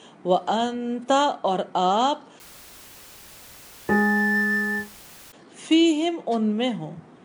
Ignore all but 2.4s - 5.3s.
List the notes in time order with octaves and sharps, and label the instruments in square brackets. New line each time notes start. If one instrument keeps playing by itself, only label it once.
[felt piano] G#3 [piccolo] A6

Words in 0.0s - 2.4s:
وانتا اور آپ